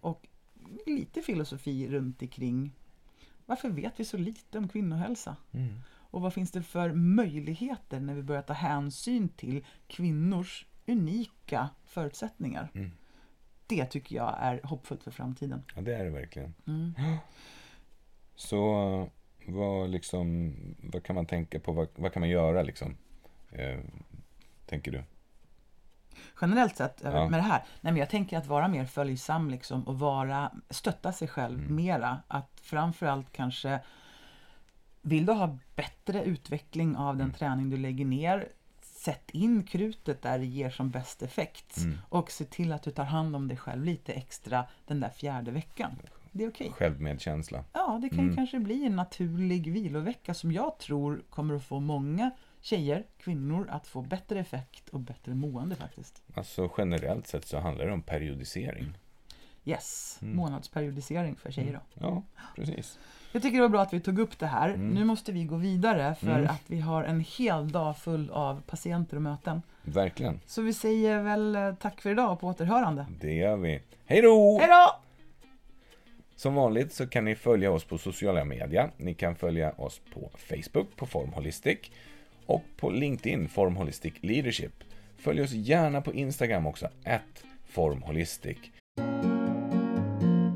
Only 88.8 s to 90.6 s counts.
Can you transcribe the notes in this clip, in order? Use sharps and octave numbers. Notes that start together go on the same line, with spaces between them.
A#2 C#4
F#3 A#3
A#2
F#3 A#3
G#2
F3 A#3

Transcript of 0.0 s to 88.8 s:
och lite filosofi runt omkring varför vet vi så lite om kvinnohälsa? Mm. Och vad finns det för möjligheter när vi börjar ta hänsyn till kvinnors unika förutsättningar? Mm. Det tycker jag är hoppfullt för framtiden. Ja, det är det verkligen. Mm. Så vad, liksom, vad kan man tänka på? Vad, vad kan man göra liksom? Eh, tänker du? Generellt sett eh, Ja. med det här, nej men jag tänker att vara mer följsam liksom och vara, stötta sig själv Mm. mera. Att framförallt kanske, vill du ha bättre utveckling av den Mm. träning du lägger ner, sätt in krutet där det ger som bäst effekt. Mm. Och se till att du tar hand om dig själv lite extra den där fjärde veckan. Det är okej. Självmedkänsla. Ja, det kan Mm. kanske bli en naturlig vilovecka som jag tror kommer att få många tjejer, kvinnor, att få bättre effekt och bättre mående faktiskt. Alltså generellt sett så handlar det om periodisering. Yes, Mm. månadsperiodisering för tjejer då. Ja, precis. Jag tycker det var bra att vi tog upp det här. Mm. Nu måste vi gå vidare för Mm. att vi har en hel dag full av patienter och möten. Verkligen. Så vi säger väl eh, tack för idag och på återhörande. Det gör vi. Hej då! Hej då! Som vanligt så kan ni följa oss på sociala medier. Ni kan följa oss på Facebook på Formholistic och på LinkedIn Formholistic Leadership. Följ oss gärna på Instagram också, at Formholistic.